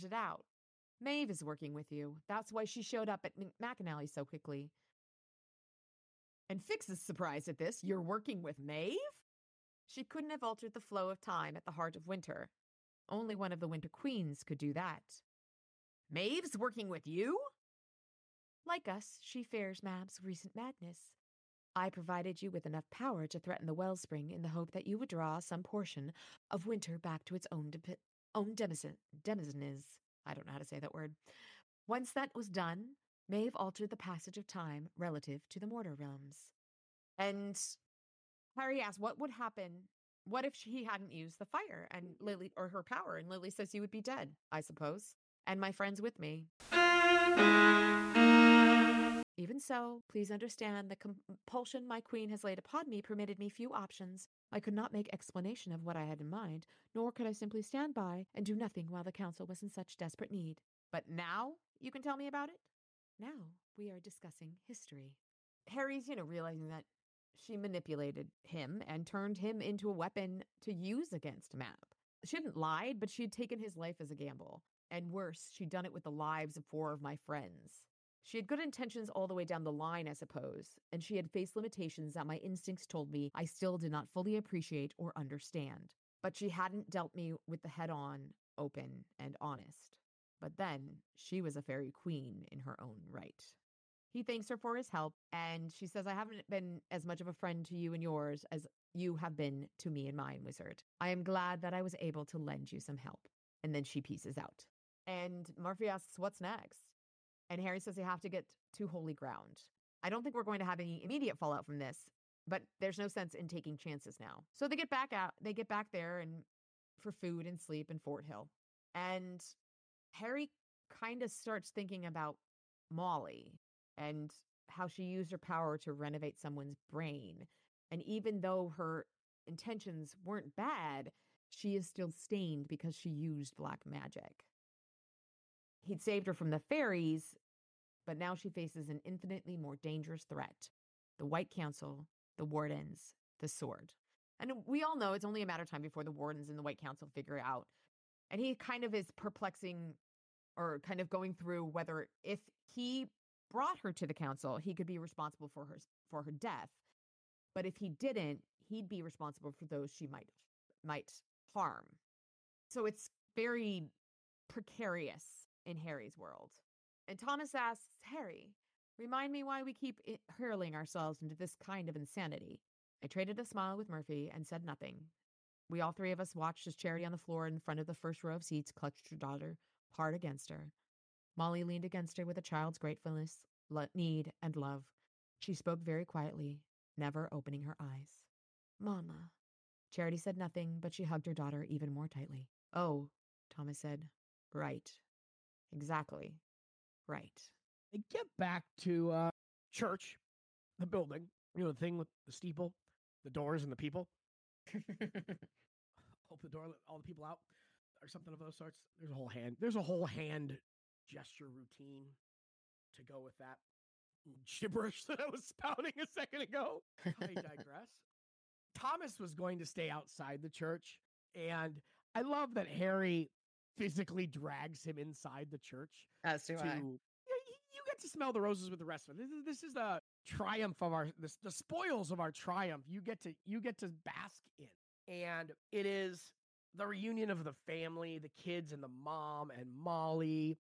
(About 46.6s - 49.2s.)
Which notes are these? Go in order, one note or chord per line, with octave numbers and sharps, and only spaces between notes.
F4
G#3 E4
A#3 D#4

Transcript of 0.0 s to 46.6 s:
it out. Maeve is working with you. That's why she showed up at McAnally so quickly. And Fix is surprised at this. You're working with Maeve? She couldn't have altered the flow of time at the heart of winter. Only one of the Winter Queens could do that. Maeve's working with you? Like us, she fears Mab's recent madness. I provided you with enough power to threaten the wellspring in the hope that you would draw some portion of winter back to its own, de- own denizen, denizens. I don't know how to say that word. Once that was done, Maeve altered the passage of time relative to the mortar realms. And Harry asks, What would happen? What if he hadn't used the fire and Lily or her power? And Lily says, You would be dead, I suppose. And my friends with me.